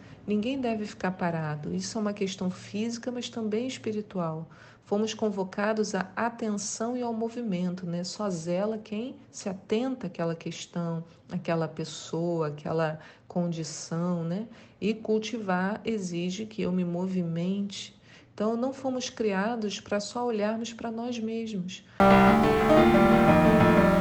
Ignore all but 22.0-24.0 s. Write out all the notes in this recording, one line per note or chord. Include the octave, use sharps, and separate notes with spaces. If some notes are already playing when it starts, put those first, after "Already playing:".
Already playing: C2 G3 G4
C2
D2
A3
D2
D#4
D#2 F4
G3
D#2
F2 D#4
A3
F2
G3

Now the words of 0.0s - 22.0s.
Ninguém deve ficar parado. Isso é uma questão física, mas também espiritual. Fomos convocados à atenção e ao movimento, né? Só zela quem se atenta àquela questão, àquela pessoa, àquela condição, né? E cultivar exige que eu me movimente. Então, não fomos criados para só olharmos para nós mesmos.